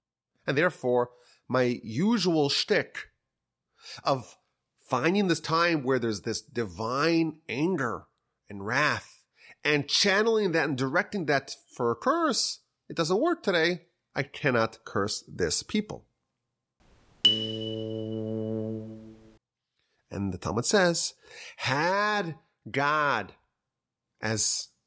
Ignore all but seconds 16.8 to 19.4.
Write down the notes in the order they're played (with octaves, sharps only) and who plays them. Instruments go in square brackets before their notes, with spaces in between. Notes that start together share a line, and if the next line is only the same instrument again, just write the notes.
[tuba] A2 [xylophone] F#7